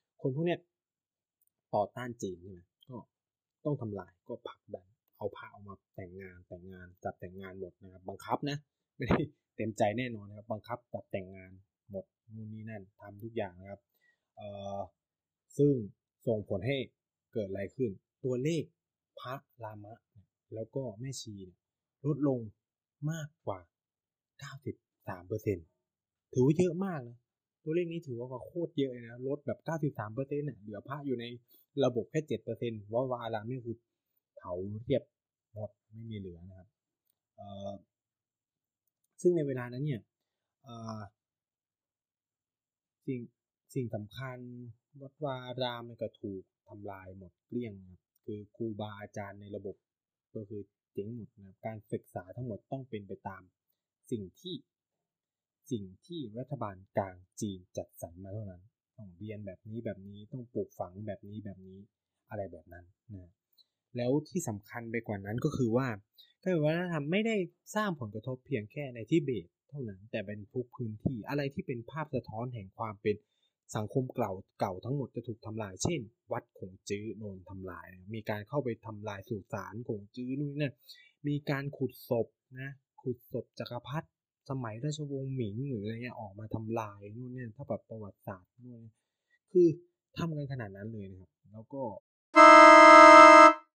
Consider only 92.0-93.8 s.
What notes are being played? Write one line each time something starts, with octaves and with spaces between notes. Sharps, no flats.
D#4 E4 C6 E6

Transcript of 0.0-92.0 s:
คนพวกเนี้ยต่อต้านจีนใช่ไหมก็ต้องทำลายก็ผลักดัน เอาพระออกมาแต่งงานแต่งงานจับแต่งงานหมดนะครับบังคับนะไม่ได้เต็มใจแน่นอนนะครับ บังคับจับแต่งงานหมดนู่นนี่นั่นทำทุกอย่างนะครับเอ่อซึ่งส่งผลให้เกิดอะไรขึ้นตัวเลขพระรามะแล้วก็แม่ชีลดลงมากกว่า 93เปอร์เซ็น ถือว่าเยอะมากนะ ตัวเลขนี้ถือว่าโคตรเยอะเลยนะลดแบบ 93เปอร์เซ็นต์เนี่ยเหลือพระอยู่ใน ระบบแค่7เปอร์เซ็นต์ว่าวารามนี่คือ เผาเรียบหมดไม่มีเหลือนะครับซึ่งในเวลานั้นเนี่ยสิ่งสิ่งสำคัญวัดวารามก็ถูกทำลายหมดเกลี้ยงครับคือครูบาอาจารย์ในระบบก็คือเจ๋งหมดนะการศึกษาทั้งหมดต้องเป็นไปตามสิ่งที่สิ่งที่รัฐบาลกลางจีนจัดสรรมาเท่านั้นต้องเรียนแบบนี้แบบนี้ต้องปลูกฝังแบบนี้แบบนี้อะไรแบบนั้นนะแล้วที่สำคัญไปกว่านั้นก็คือว่าการวัฒนธรรมไม่ได้สร้างผลกระทบเพียงแค่ในที่เบตเท่านั้นแต่เป็นทุกพื้นที่อะไรที่เป็นภาพสะท้อนแห่งความเป็นสังคมเก่าเก่าทั้งหมดจะถูกทำลาย เช่นวัดขงจื้อโดนทำลาย มีการเข้าไปทำลายสุสานขงจื้อนู่นนั่นมีการขุดศพนะขุดศพจักรพรรดิสมัยราชวงศ์หมิงหรืออะไรเงี้ยออกมาทำลายนู่นเนี่ยถ้าแบบประวัติศาสตร์นู่นคือทำกันขนาดนั้นเลยนะครับ แล้วก็